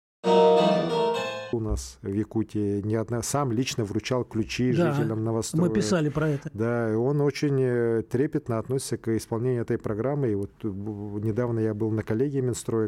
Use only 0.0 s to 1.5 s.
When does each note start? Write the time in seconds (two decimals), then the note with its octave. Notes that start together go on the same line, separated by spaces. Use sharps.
0.24 A#2 F#3 A#3 D#4 E4
0.56 D#3 F3 G3 A3 D#4 E4
0.70 E2 D5
0.89 A3 A#4
1.14 C5 F#5 G#5 A5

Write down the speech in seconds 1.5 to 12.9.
у нас в Якутии, неодно, сам лично вручал ключи да, жителям Новостроя. Мы писали про это. Да, и он очень э, трепетно относится к исполнению этой программы. И вот э, недавно я был на коллегии Минстроя